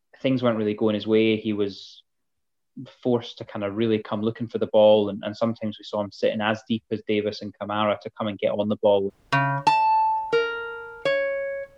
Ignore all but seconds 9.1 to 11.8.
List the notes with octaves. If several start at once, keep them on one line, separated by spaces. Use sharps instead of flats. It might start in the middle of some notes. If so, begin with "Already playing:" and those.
C#3
A5
A#4
C#5